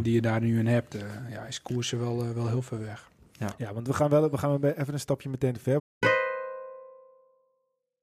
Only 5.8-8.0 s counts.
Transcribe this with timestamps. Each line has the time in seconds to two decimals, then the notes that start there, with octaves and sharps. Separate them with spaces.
6.03 B4 C5 D#5